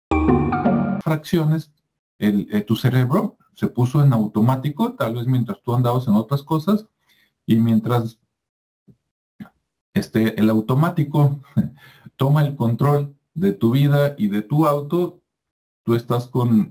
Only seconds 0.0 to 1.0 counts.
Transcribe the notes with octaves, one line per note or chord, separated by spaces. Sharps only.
D#2 D#4 G4 G5 C#6 D7
G2 D3 A#3 B3 F4 F#4
F#5 D6 F6
D3 F#3 G3 A#3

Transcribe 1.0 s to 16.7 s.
fracciones, eh, tu cerebro se puso en automático, tal vez mientras tú andabas en otras cosas, y mientras este, el automático toma el control de tu vida y de tu auto, tú estás con,